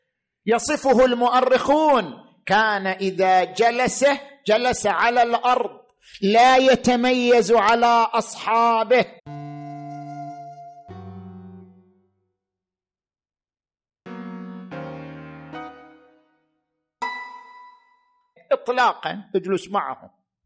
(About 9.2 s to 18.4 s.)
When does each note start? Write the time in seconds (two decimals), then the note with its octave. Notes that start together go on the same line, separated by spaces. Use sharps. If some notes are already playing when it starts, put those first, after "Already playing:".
9.26 D3 F5
10.88 G2 F#3 F#4
14.06 F#3 A#3 B3
14.71 D#2 D#3 C#4 C5 F5
15.53 D#4 B4 F#5 D#6
17.02 B5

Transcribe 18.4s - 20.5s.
اطلاقا يجلس معهم.